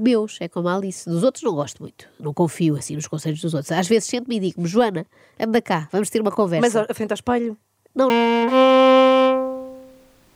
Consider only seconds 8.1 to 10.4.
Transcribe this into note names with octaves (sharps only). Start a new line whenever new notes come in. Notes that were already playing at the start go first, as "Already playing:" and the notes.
Already playing: A#3
C4